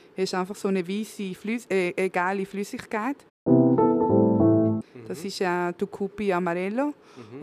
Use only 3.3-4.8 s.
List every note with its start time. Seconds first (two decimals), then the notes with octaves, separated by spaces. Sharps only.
3.46 C3 E3 B3
3.78 E3 B3 A4
4.01 A4
4.09 A2 G3 C4
4.40 A2 E3 A3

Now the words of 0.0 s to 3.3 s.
hast du einfach so eine weiße, Flüss äh, egale Flüssigkeit.